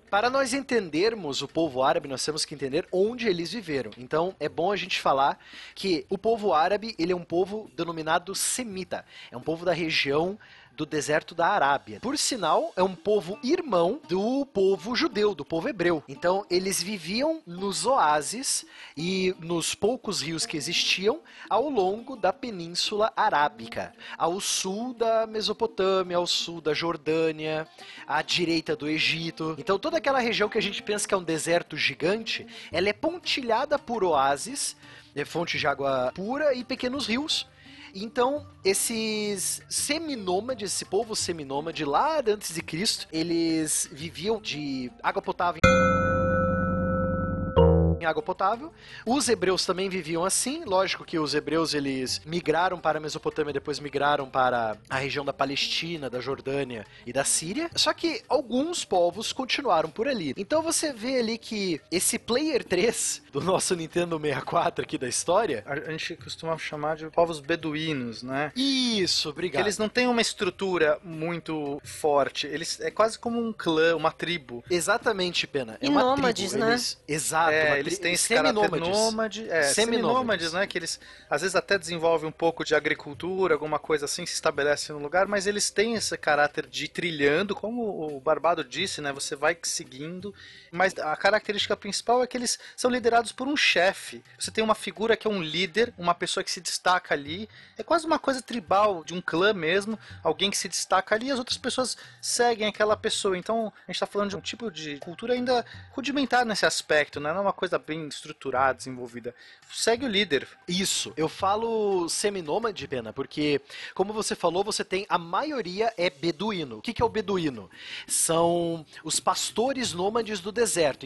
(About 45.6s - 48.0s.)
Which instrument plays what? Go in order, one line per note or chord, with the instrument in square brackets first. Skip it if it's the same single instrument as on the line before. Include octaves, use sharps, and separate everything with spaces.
[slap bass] E1 F#2 F#3 [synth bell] C5 E6 F#6 [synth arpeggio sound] C7
[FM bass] E2 [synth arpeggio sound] A#4 C5